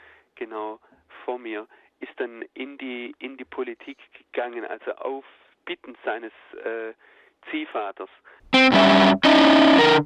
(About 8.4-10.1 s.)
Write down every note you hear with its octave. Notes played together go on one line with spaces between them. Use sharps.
C4
G2 C#3 G3 C#4 E5
C#4 D#4 E4 D#5
D3 A#4